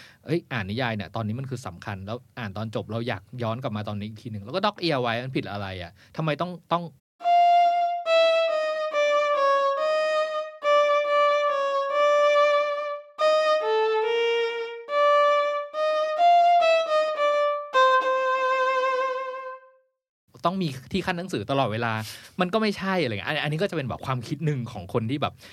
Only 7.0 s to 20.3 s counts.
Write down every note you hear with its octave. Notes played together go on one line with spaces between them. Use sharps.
F5
E5
D#5
D5
C#5
D#5
D5
D5
C#5
D5
D#5
A4
A#4
D5
D#5
F5
E5
D#5
D5
C5
C5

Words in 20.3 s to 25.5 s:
ต้องมีที่ขั้นหนังสือตลอดเวลามันก็ไม่ใช่อะไรเงี้ยอันอันนี้ก็จะเป็นแบบความคิดหนึ่งของคนที่แบบ